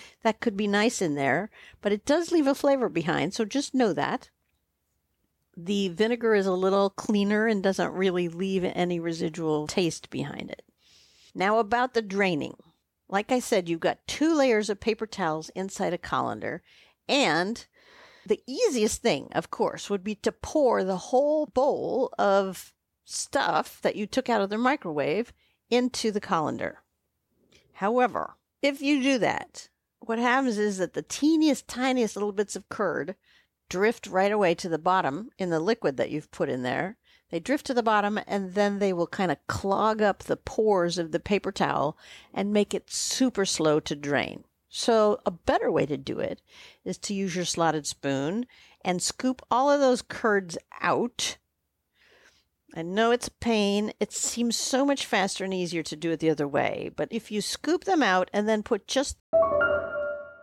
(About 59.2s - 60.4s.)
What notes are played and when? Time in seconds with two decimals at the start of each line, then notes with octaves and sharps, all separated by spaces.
59.33 E5
59.42 C#6
59.51 D5
59.61 F6
59.70 D5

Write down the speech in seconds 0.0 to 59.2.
that could be nice in there, but it does leave a flavor behind, so just know that. The vinegar is a little cleaner and doesn't really leave any residual taste behind it. Now about the draining. Like I said, you've got two layers of paper towels inside a colander and the easiest thing, of course, would be to pour the whole bowl of stuff that you took out of the microwave into the colander. However, if you do that, what happens is that the teeniest, tiniest little bits of curd drift right away to the bottom in the liquid that you've put in there. They drift to the bottom and then they will kind of clog up the pores of the paper towel and make it super slow to drain. So a better way to do it is to use your slotted spoon and scoop all of those curds out. I know it's a pain. It seems so much faster and easier to do it the other way. But if you scoop them out and then put just